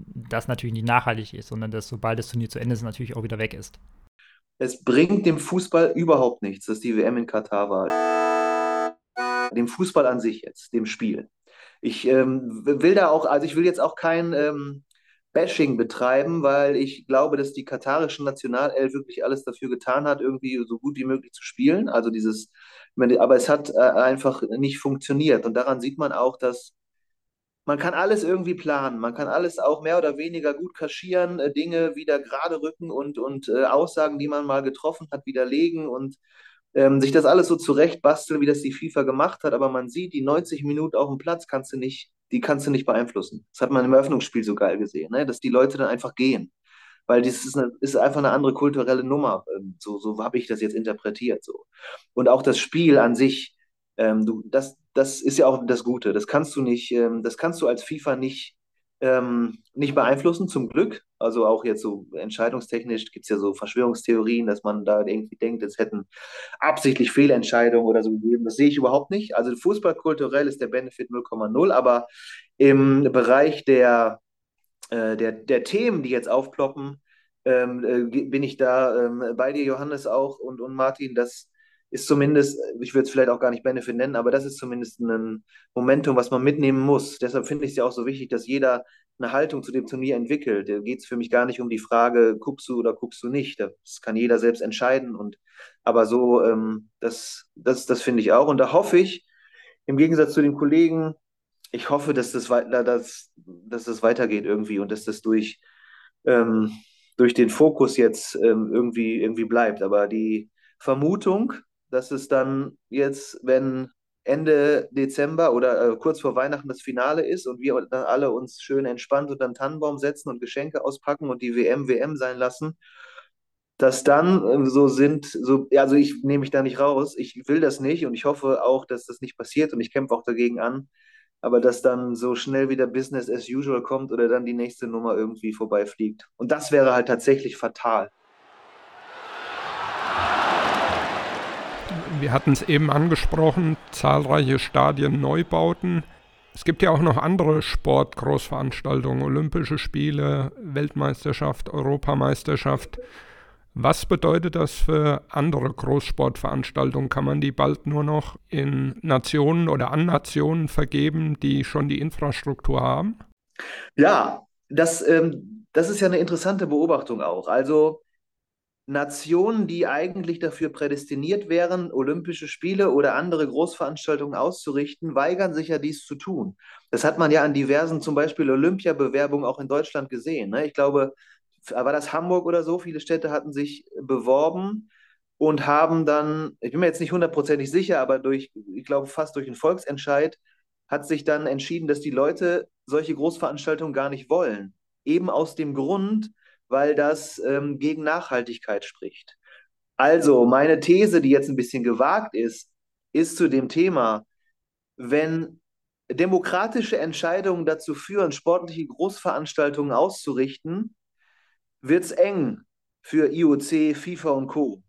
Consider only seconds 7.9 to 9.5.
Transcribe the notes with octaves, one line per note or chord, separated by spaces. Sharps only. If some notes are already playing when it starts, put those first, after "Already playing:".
Already playing: B3 E4 A4
B3 F#4 B4 F#5